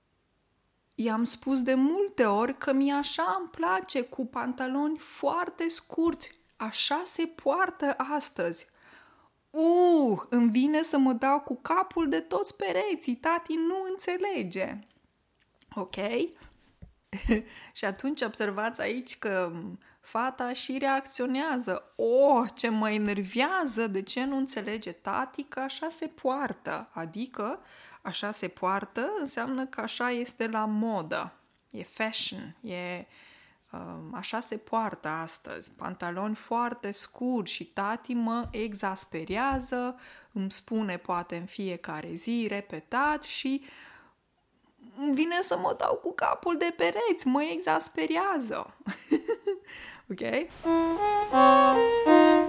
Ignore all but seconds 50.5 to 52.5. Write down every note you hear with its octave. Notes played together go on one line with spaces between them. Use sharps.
E4
G#4
C4 C#5
A#4
D#4 F4